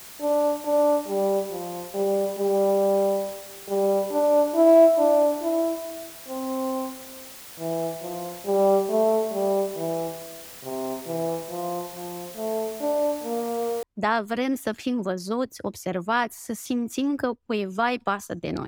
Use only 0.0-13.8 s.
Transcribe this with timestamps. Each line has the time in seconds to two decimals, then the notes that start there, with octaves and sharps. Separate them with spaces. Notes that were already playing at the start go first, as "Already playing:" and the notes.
0.20 D4
0.64 D4
1.08 G3
1.50 F3
1.94 G3
2.38 G3
3.69 G3
4.11 D4
4.55 E4
4.98 D4
5.42 E4
6.28 C4
7.59 E3
8.02 F3
8.46 G3
8.89 A3
9.32 G3
9.77 E3
10.63 C3
11.06 E3
11.50 F3
11.94 F3
12.36 A3
12.80 D4
13.23 A#3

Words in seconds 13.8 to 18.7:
Da, vrem să fim văzuți, observați, să simțim că cuiva îi pasă de noi.